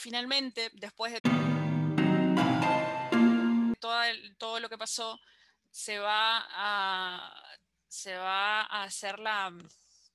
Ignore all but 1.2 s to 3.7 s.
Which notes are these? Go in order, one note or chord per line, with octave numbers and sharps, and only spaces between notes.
A2 D#3 G3 B3
F#3 C4 D#4
B1 G#2 C3 E3 F5 B5
C5 D#5 A5
A#3 F4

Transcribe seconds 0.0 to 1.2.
finalmente, después de